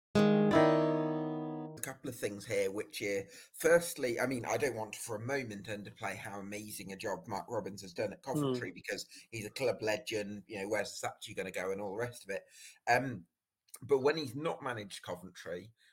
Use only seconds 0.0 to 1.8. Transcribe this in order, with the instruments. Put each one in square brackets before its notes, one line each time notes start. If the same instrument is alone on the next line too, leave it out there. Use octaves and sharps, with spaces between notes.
[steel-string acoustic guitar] G2 D#3 G#3
[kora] D#3 E4 D5 [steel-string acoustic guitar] B3 D#4 C#5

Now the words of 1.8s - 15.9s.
a couple of things here which are firstly, I mean, I don't want to for a moment to underplay how amazing a job Mark Robins has done at Coventry mm. because he's a club legend, you know, where's the statue going to go and all the rest of it. Um, but when he's not managed Coventry,